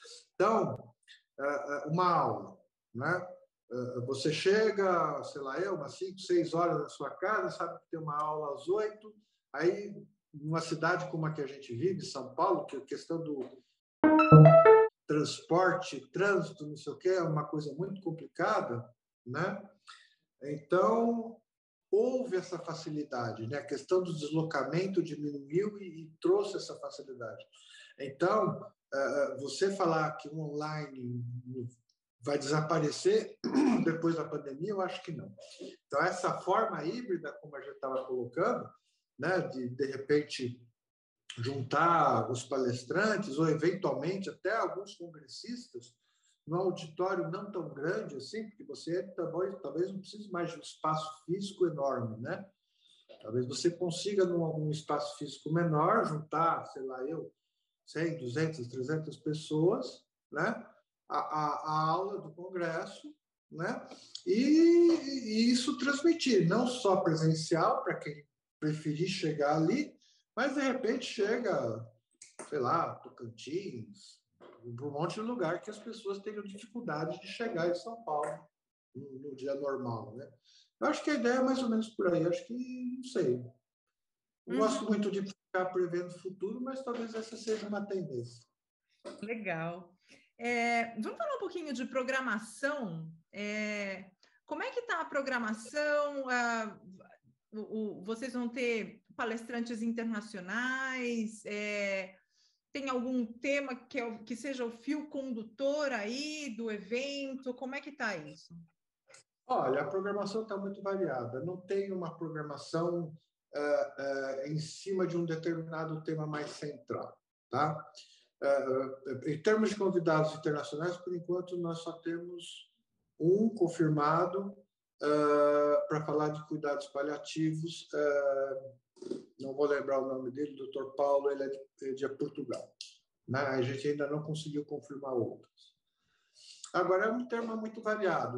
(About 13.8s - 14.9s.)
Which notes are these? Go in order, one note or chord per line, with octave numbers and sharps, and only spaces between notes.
D#4
E6
D#3
E5
A4